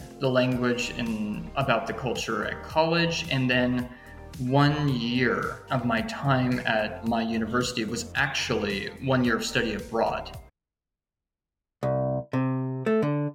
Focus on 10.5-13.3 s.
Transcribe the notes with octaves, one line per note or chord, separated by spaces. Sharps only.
C2
C3
A3
D3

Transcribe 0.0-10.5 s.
the language and about the culture at college, and then one year of my time at my university was actually one year of study abroad.